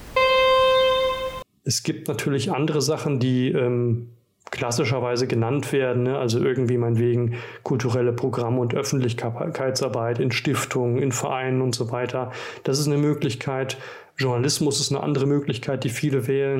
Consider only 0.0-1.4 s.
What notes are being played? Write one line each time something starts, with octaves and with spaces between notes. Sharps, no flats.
C5